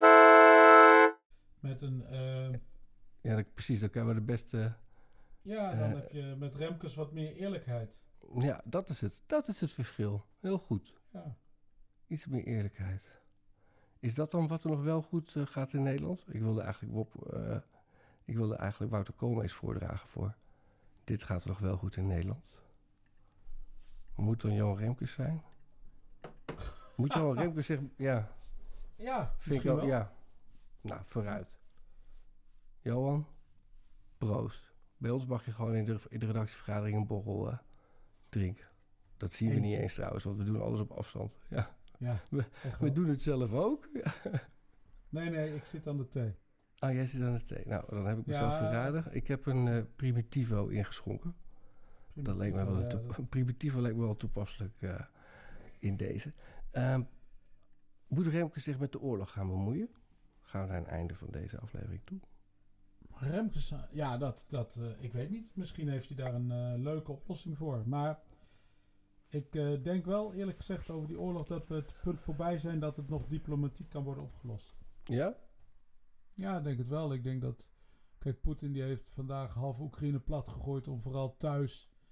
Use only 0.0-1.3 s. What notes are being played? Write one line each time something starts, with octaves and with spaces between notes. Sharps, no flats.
E4 A4 C5 E5 F#5